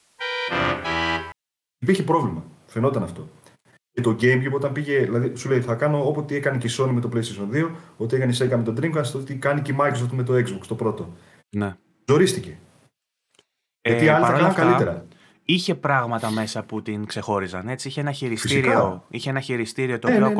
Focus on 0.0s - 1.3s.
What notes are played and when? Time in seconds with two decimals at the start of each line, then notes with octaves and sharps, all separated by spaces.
0.20 A#4 B4 G5
0.50 E2 G2 C3 F3 D4
0.84 E2 E4 G4 G#5 B5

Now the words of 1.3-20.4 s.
υπήρχε πρόβλημα. Φαινόταν αυτό. Και το GameCube όταν πήγε, δηλαδή σου λέει θα κάνω όποτε έκανε και η Sony με το PlayStation 2, ό,τι έκανε η Sega με το Dreamcast, ό,τι κάνει και η Microsoft με το Xbox το πρώτο. Ναι. Ζορίστηκε. Ε, Γιατί άλλοι θα κάνουν καλύτερα. Είχε πράγματα μέσα που την ξεχώριζαν. Έτσι. Είχε ένα χειριστήριο, είχε ένα χειριστήριο το ε, οποίο ναι, ναι.